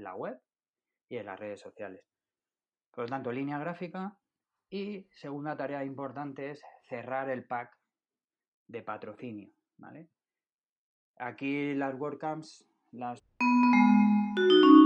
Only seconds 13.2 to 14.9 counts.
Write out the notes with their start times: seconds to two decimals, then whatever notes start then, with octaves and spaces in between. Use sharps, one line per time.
13.41 B3
13.63 B3
13.73 G#3
14.37 F#4
14.50 D#4
14.63 C#4